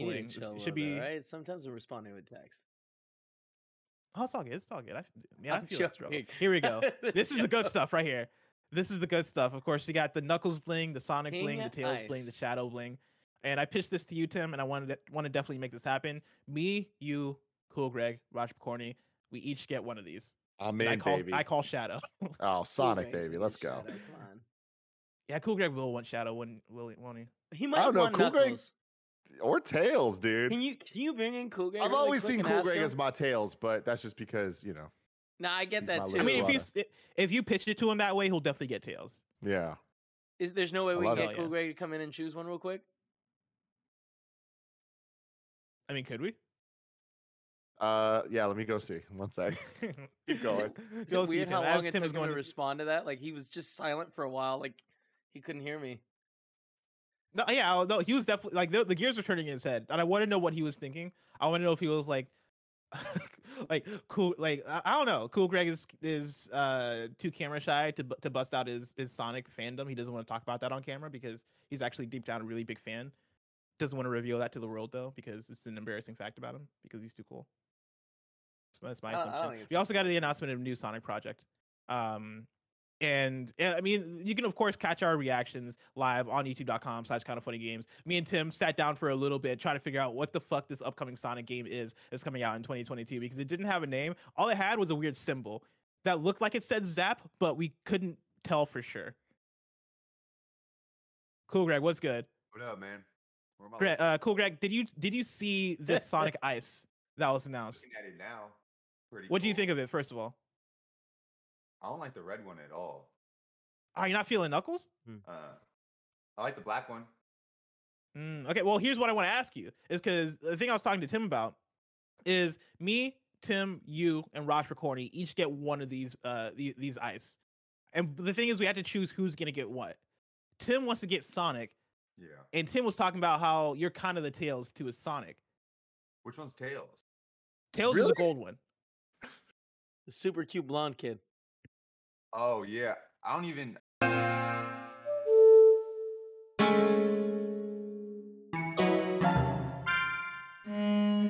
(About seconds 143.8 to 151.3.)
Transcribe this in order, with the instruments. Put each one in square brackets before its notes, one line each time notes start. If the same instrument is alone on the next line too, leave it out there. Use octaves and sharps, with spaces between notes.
[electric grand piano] A#2 C4 F5 G6 D#7 E7
[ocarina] D5
A4
[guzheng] G#3 A3 C#4 A4 G#5
[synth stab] E3 C#7
F#3 E4 F#4 B4 C#5 D#5
E3 F#3 C#4 F5 A5
D#2 C3
C6 F6 G6 A6 C7 D7
[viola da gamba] G#3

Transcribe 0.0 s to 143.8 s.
bling. It should be bit, right. Sometimes we're responding with text. Oh, it's all good. It's all good. I, yeah, I feel struggle. Here we go. this is the good stuff right here. This is the good stuff. Of course, you got the Knuckles bling, the Sonic King bling, the Tails Ice. bling, the Shadow bling. And I pitched this to you, Tim, and I wanted to, want to definitely make this happen. Me, you, Cool Greg, Roger Pokorny, we each get one of these. I'm in, I call, baby. I call Shadow. oh, Sonic, cool baby. Let's go. Shadow, yeah, Cool Greg will want Shadow, won't, will, won't he? He might I don't know. Cool Knuckles. Greg, or Tails, dude. Can you can you bring in Cool Greg? I've really always seen Cool Greg as my Tails, but that's just because you know. Nah, I get that too. I mean, if you if you pitch it to him that way, he'll definitely get Tails. Yeah. Is there's no way we can get Cool Greg to come in and choose one real quick? I mean, could we? Uh, yeah. Let me go see. One sec. Keep going. Is it weird how long it took him to respond to that? Like he was just silent for a while. Like he couldn't hear me. No, yeah, no, he was definitely like the, the gears were turning in his head, and I want to know what he was thinking. I want to know if he was like, like cool, like I, I, don't know. Cool Greg is is uh too camera shy to to bust out his his Sonic fandom. He doesn't want to talk about that on camera because he's actually deep down a really big fan. Doesn't want to reveal that to the world though because it's an embarrassing fact about him because he's too cool. That's my, assumption. we also got the announcement of a new Sonic project. Um, and I mean, you can of course catch our reactions live on youtube.com slash kindafunnygames. Me and Tim sat down for a little bit trying to figure out what the fuck this upcoming Sonic game is that's coming out in 2022 because it didn't have a name. All it had was a weird symbol that looked like it said Zap, but we couldn't tell for sure. Cool, Greg. What's good? What up, man? Greg, uh, cool, Greg. Did you did you see this Sonic Ice that was announced? Looking at it now. Pretty. What cool. do you think of it? First of all. I don't like the red one at all. Are you not feeling Knuckles? Hmm. Uh, I like the black one. Mm, okay, well, here's what I want to ask you: is because the thing I was talking to Tim about is me, Tim, you, and Raj Corny each get one of these uh these, these ice, and the thing is, we have to choose who's gonna get what. Tim wants to get Sonic. Yeah. And Tim was talking about how you're kind of the Tails to his Sonic. Which one's Tails? Tails really? is the gold one. The super cute blonde kid. Oh yeah, I don't even.